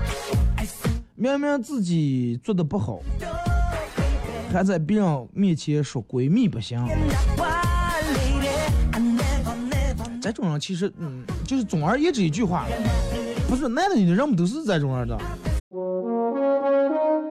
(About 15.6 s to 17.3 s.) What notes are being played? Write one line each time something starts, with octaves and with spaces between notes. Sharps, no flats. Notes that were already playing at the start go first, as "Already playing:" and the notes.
F#3
A#3
C#4
C#4
D#4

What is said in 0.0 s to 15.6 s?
明明自己做的不好，还在别人面前说闺蜜不行。这种人其实，嗯，就是总而言之一句话，不是男的女的人们都是这种人的。